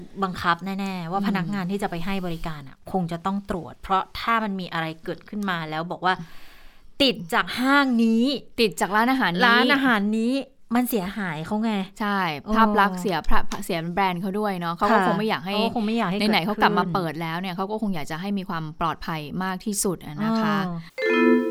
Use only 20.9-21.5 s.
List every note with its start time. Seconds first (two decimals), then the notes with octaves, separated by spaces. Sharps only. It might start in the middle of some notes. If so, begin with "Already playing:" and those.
20.98 C5
21.02 A4
21.06 F4
21.10 B3
21.14 E4